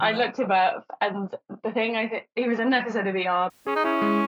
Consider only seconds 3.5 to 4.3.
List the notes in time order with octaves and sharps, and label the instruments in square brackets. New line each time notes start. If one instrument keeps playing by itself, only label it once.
[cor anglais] C#4 [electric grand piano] G#4
[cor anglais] D#4
[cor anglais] C#4 [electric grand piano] E4
[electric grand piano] G#3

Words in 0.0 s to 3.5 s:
I up. looked him up, and the thing I think he was in an episode of ER,